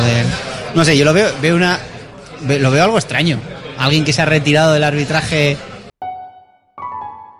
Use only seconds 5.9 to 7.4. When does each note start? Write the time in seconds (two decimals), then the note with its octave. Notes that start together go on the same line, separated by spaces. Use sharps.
6.02 F#5
6.78 C#6
6.82 B5
6.92 A5
7.01 G#5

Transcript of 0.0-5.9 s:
de. No sé, yo lo veo, veo una. Lo veo algo extraño. Alguien que se ha retirado del arbitraje